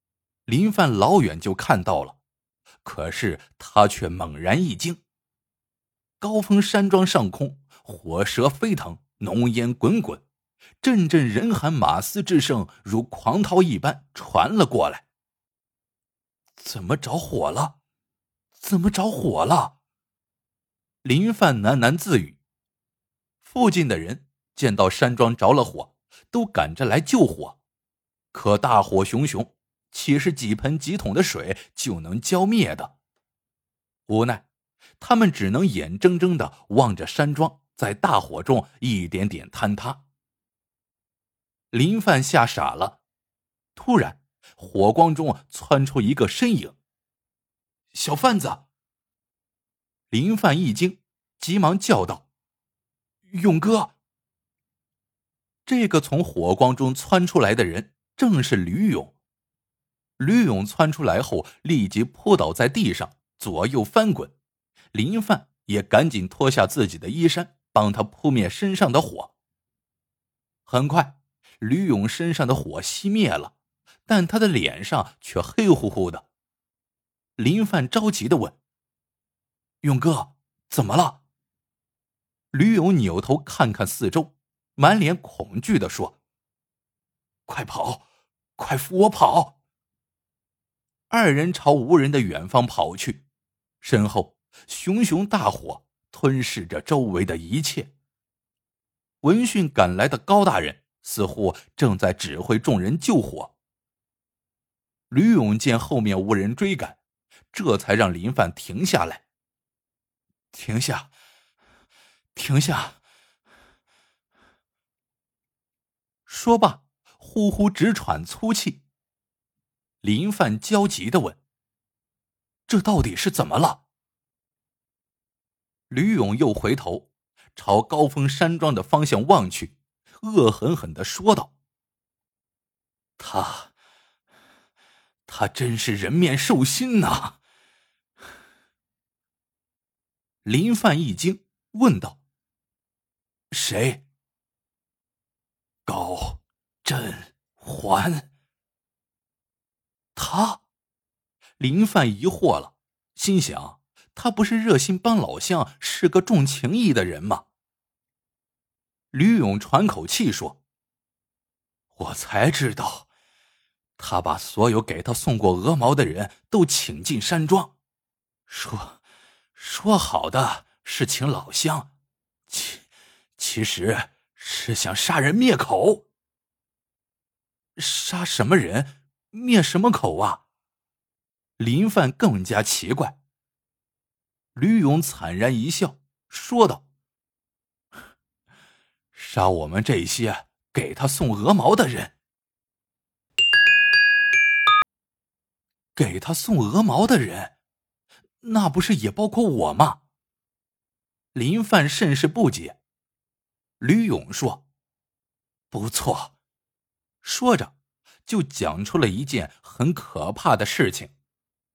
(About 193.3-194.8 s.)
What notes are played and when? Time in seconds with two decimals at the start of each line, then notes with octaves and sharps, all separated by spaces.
193.39 F7
193.53 G#6
193.67 D#7
193.93 G#6
194.33 D7
194.67 D#6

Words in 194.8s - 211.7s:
给他送鹅毛的人，那不是也包括我吗？”林范甚是不解。吕勇说：“不错。”说着，就讲出了一件很可怕的事情。